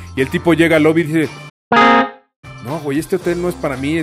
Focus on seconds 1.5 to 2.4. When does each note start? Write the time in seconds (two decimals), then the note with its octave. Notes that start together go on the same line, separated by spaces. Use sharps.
1.72 A#3
1.76 G#4
1.81 C4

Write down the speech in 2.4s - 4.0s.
No, güey, este hotel no es para mí.